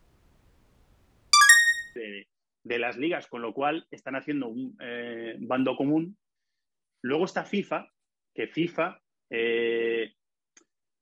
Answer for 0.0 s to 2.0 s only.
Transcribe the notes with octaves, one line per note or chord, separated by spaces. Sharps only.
D6
G#6
A#6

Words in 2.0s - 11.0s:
de, de, las ligas, con lo cual están haciendo un bando común. Luego está FIFA, que FIFA eh,